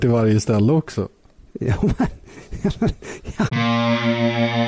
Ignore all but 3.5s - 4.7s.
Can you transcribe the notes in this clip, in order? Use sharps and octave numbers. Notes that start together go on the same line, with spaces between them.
A#2